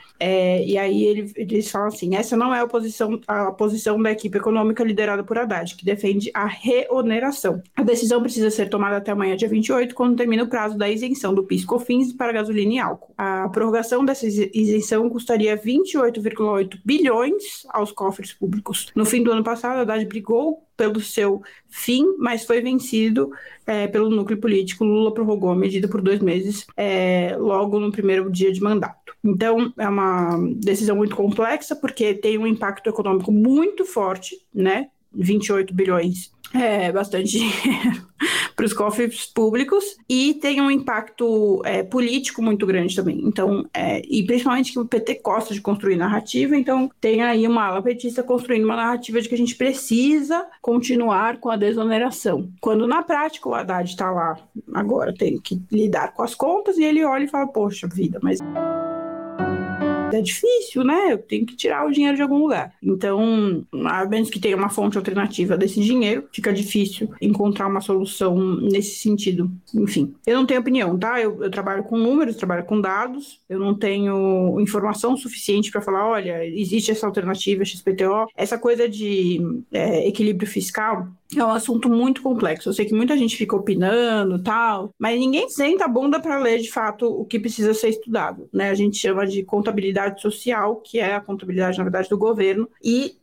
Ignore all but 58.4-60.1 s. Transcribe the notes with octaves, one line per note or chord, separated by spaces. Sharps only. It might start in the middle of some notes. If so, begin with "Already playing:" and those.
Already playing: G1 E3 D4
E4
G1 F#2 D3 F#4
D4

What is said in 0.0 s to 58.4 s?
É, e aí ele, eles falam assim: essa não é a posição, a posição da equipe econômica liderada por Haddad, que defende a reoneração. A decisão precisa ser tomada até amanhã, dia 28, quando termina o prazo da isenção do PIS/COFINS para gasolina e álcool. A prorrogação dessa isenção custaria 28,8 bilhões aos cofres públicos. No fim do ano passado, Haddad brigou pelo seu fim, mas foi vencido é, pelo núcleo político. Lula prorrogou a medida por dois meses, é, logo no primeiro dia de mandato. Então, é uma decisão muito complexa, porque tem um impacto econômico muito forte, né? 28 bilhões é bastante dinheiro para os cofres públicos e tem um impacto é, político muito grande também. Então, é, e principalmente que o PT gosta de construir narrativa, então tem aí uma ala petista construindo uma narrativa de que a gente precisa continuar com a desoneração. Quando na prática o Haddad está lá, agora tem que lidar com as contas e ele olha e fala: Poxa vida, mas